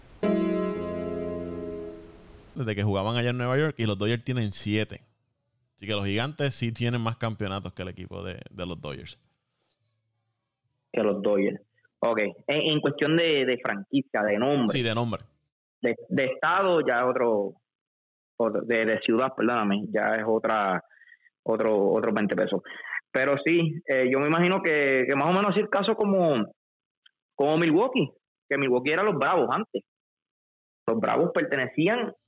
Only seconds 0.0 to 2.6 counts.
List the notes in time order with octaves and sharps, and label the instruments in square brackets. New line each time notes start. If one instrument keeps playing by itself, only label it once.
[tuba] F#3 [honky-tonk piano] G#3 E4
[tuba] F2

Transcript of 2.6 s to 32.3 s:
Desde que jugaban allá en Nueva York y los Dodgers tienen 7. Así que los gigantes sí tienen más campeonatos que el equipo de, los Dodgers. Que los Dodgers. Ok. En, cuestión de, franquicia, de nombre. Sí, de nombre. De, estado, ya otro. De, ciudad, perdóname, ya es otra otro otro 20 pesos. Pero sí, eh, yo me imagino que, más o menos así el caso como, como Milwaukee, que Milwaukee era los Bravos antes. Los Bravos pertenecían